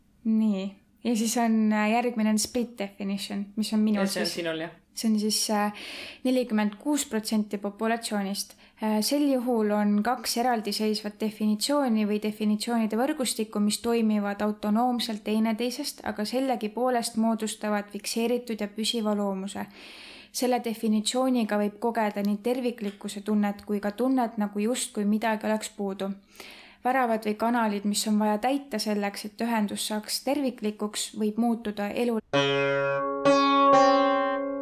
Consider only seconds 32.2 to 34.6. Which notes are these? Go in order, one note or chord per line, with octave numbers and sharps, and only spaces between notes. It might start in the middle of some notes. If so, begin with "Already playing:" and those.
C#3
C#4
C4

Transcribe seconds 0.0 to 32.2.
nii. ja siis on äh, järgmine on split definition, mis on minul see on siis, sinul jah? see on siis nelikümmend kuus protsenti populatsioonist. Sel juhul on kaks eraldiseisvat definitsiooni või definitsioonide võrgustikku, mis toimivad autonoomselt teineteisest, aga sellegipoolest moodustavad fikseeritud ja püsiva loomuse. selle definitsiooniga võib kogeda nii terviklikkuse tunnet kui ka tunnet, nagu justkui midagi oleks puudu väravad või kanalid, mis on vaja täita selleks, et ühendus saaks terviklikuks, võib muutuda elu